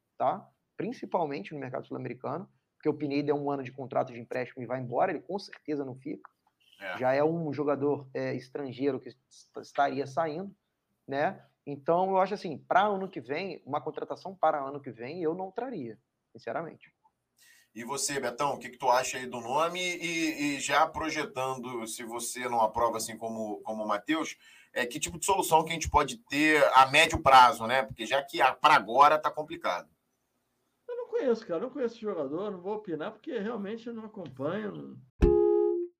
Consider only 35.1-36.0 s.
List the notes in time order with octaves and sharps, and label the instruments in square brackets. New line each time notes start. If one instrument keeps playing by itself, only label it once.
[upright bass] F4 [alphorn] G#4